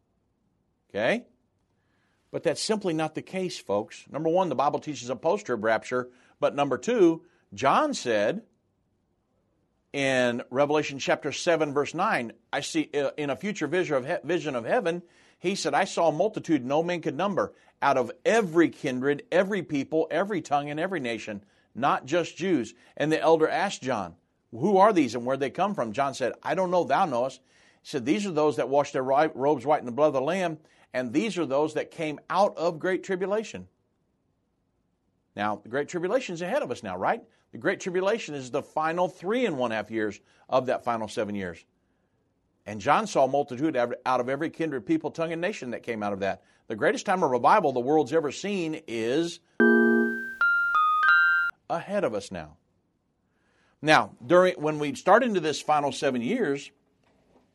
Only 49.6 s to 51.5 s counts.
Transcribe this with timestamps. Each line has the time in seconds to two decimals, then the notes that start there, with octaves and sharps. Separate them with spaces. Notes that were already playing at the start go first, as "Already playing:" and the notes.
Already playing: A#3 F4 G#4 G6
50.41 F6
50.75 D#6
51.03 G6
51.08 F6